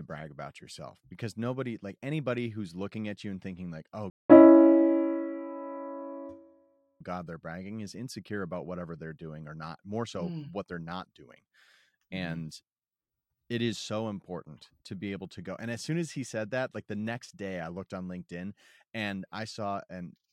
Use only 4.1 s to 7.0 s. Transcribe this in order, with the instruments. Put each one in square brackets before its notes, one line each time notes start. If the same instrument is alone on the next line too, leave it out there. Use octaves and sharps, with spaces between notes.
[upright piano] C#4 E4 D#5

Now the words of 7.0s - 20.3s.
God, they're bragging, is insecure about whatever they're doing or not. More so, Mm. what they're not doing, Mhm. and it is so important to be able to go. And as soon as he said that, like the next day, I looked on LinkedIn and I saw an